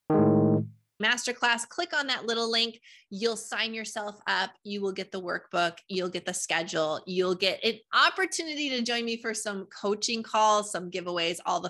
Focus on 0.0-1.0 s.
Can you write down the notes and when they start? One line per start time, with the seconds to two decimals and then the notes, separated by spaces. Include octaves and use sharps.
0.10 D#3
0.14 G#3
0.19 A2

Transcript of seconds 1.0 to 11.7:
masterclass. Click on that little link. You'll sign yourself up. You will get the workbook. You'll get the schedule. You'll get an opportunity to join me for some coaching calls, some giveaways, all the